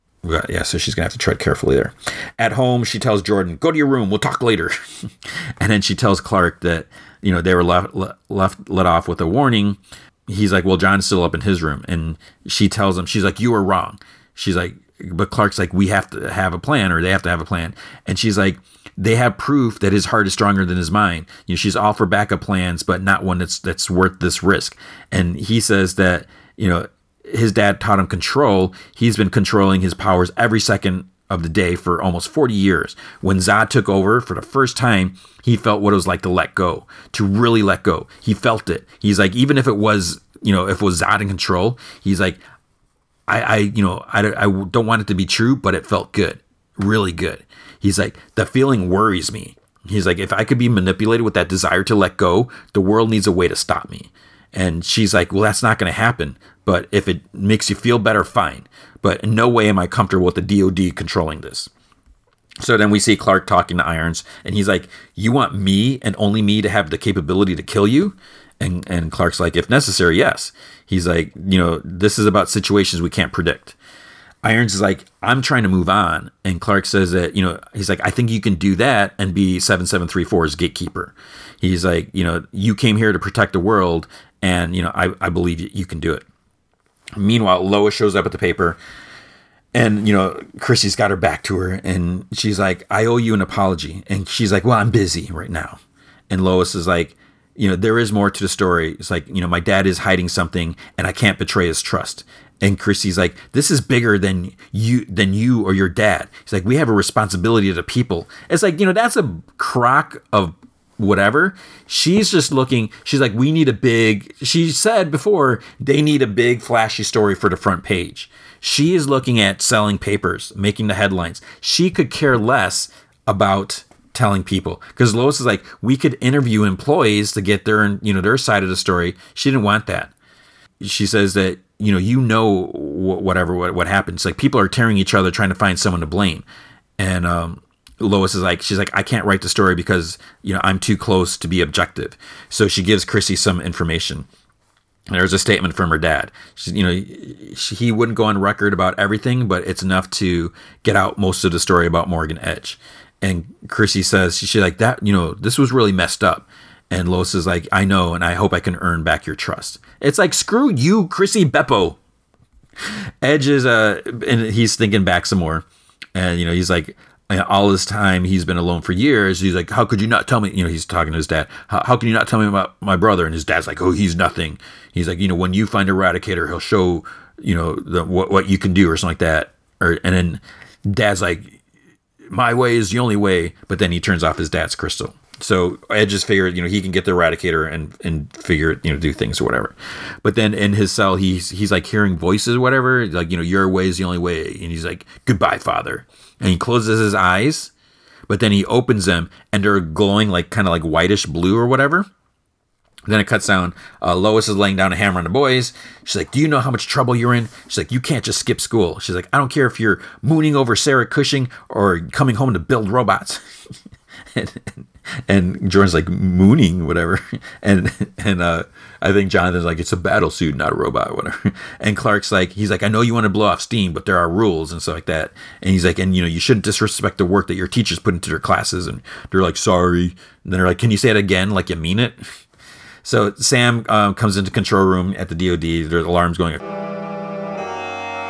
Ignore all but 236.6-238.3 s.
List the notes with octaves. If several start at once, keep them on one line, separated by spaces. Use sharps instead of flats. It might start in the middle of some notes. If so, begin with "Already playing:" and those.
Already playing: G#2 E3 G3
F#2 D#3 F#3 A#3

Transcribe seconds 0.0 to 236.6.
yeah, so she's gonna have to tread carefully there. At home, she tells Jordan, "Go to your room. We'll talk later." and then she tells Clark that you know they were left left let off with a warning. He's like, "Well, John's still up in his room," and she tells him, "She's like, you are wrong." She's like, but Clark's like, "We have to have a plan, or they have to have a plan," and she's like. They have proof that his heart is stronger than his mind. You know, she's all for backup plans, but not one that's that's worth this risk. And he says that you know his dad taught him control, he's been controlling his powers every second of the day for almost 40 years. When Zod took over for the first time, he felt what it was like to let go, to really let go. He felt it. He's like, even if it was, you know, if it was Zod in control, he's like, I, I you know, I, I don't want it to be true, but it felt good, really good. He's like, the feeling worries me. He's like, if I could be manipulated with that desire to let go, the world needs a way to stop me. And she's like, Well, that's not going to happen. But if it makes you feel better, fine. But in no way am I comfortable with the DOD controlling this. So then we see Clark talking to Irons, and he's like, You want me and only me to have the capability to kill you? And, and Clark's like, If necessary, yes. He's like, You know, this is about situations we can't predict. Irons is like, I'm trying to move on. And Clark says that, you know, he's like, I think you can do that and be 7734's gatekeeper. He's like, you know, you came here to protect the world and you know I, I believe you can do it. Meanwhile, Lois shows up at the paper and you know Chrissy's got her back to her and she's like I owe you an apology. And she's like well I'm busy right now. And Lois is like you know there is more to the story. It's like you know my dad is hiding something and I can't betray his trust and Chrissy's like this is bigger than you than you or your dad he's like we have a responsibility to people it's like you know that's a crock of whatever. She's just looking, she's like, we need a big, she said before, they need a big flashy story for the front page. She is looking at selling papers, making the headlines. She could care less about telling people because Lois is like, we could interview employees to get their, you know, their side of the story. She didn't want that. She says that, you know, you know, whatever, what, what happens. Like people are tearing each other, trying to find someone to blame. And, um, Lois is like, she's like, I can't write the story because, you know, I'm too close to be objective. So she gives Chrissy some information. There's a statement from her dad. She, you know, she, he wouldn't go on record about everything, but it's enough to get out most of the story about Morgan Edge. And Chrissy says, she's like, that, you know, this was really messed up. And Lois is like, I know, and I hope I can earn back your trust. It's like, screw you, Chrissy Beppo. Edge is, uh, and he's thinking back some more. And, you know, he's like, all this time he's been alone for years. He's like, how could you not tell me? You know, he's talking to his dad. How, how can you not tell me about my brother? And his dad's like, oh, he's nothing. He's like, you know, when you find Eradicator, he'll show, you know, the, what, what you can do or something like that. Or, and then dad's like, my way is the only way. But then he turns off his dad's crystal. So Edge just figured, you know, he can get the Eradicator and and figure, you know, do things or whatever. But then in his cell, he's he's like hearing voices or whatever, like you know, your way is the only way, and he's like, goodbye, father and he closes his eyes, but then he opens them and they're glowing like kind of like whitish blue or whatever. Then it cuts down. Uh, Lois is laying down a hammer on the boys. She's like, Do you know how much trouble you're in? She's like, You can't just skip school. She's like, I don't care if you're mooning over Sarah Cushing or coming home to build robots. and, and Jordan's like mooning, whatever. And and uh, I think Jonathan's like, it's a battle suit, not a robot, whatever. And Clark's like, he's like, I know you want to blow off steam, but there are rules and stuff like that. And he's like, and you know, you shouldn't disrespect the work that your teachers put into their classes. And they're like, sorry. And then they're like, can you say it again, like you mean it? So Sam um, comes into control room at the DoD. Their alarm's going off.